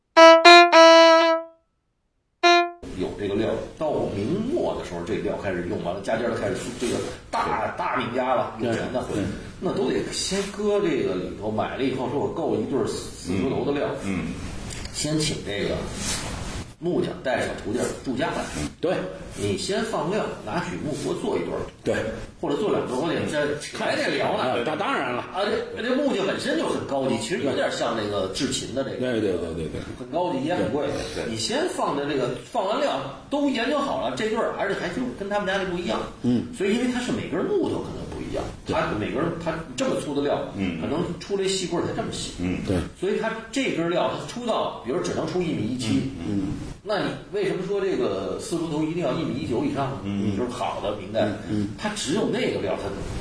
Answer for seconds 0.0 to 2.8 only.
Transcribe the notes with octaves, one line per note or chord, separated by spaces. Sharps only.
E4
F4
E4
F4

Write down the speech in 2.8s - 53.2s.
有这个料，到明末的时候，这个料开始用完了，家家都开始这个大大名家了，有钱的对，那都得先搁这个里头，买了以后说我够一对儿四十头的料，嗯，先请这个木匠带小徒弟儿住家来，对。你先放料，拿曲木佛做一对儿，对，或者做两对儿，我得这还得聊呢。那当然了，啊，这这木匠本身就很高级，其实有点像那个制琴的这个，对对对对对，很高级也很贵。你先放的这个放完料都研究好了，这对儿还是还就跟他们家那不一样。嗯，所以因为它是每根木头可能不一样，它每根它这么粗的料，嗯。可能出来细棍才这么细。嗯对，所以它这根料它出到，比如只能出一米一七，嗯，那你为什么说这个四猪头一定要一米一九以上？呢？嗯，就是好的明代，嗯，它只有那个料，它